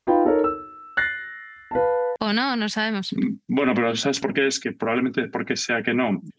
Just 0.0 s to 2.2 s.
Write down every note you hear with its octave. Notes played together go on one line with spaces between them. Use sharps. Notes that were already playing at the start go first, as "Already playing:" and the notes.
D#4 F4 B4 F5 G5 B5
D#4 A4 A#4 C#5
E6
F#6 A6 A#6 C7
B4 F5 A5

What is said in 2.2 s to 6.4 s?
O no, no sabemos. Mm, bueno, pero ¿sabes por qué? Es que probablemente porque sea que no.